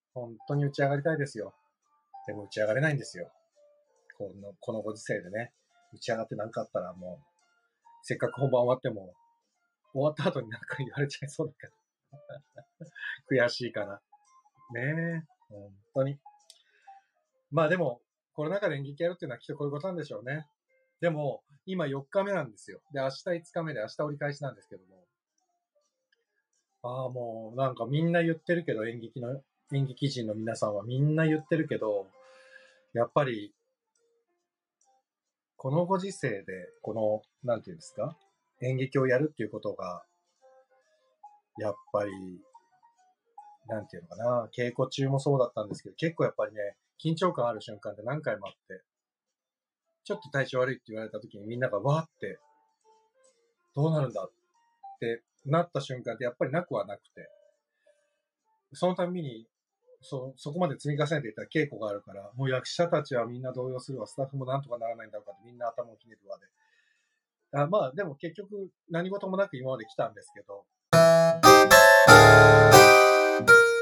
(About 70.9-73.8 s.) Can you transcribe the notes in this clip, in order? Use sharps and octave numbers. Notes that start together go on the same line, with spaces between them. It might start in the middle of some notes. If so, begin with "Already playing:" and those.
E3
D#4 G4 C5
C5 C#5 E5 A5 C#6
D2 A2 G#3 A4 A#4 F5
D#4 G4 C5 F#5 G5 B5
A#4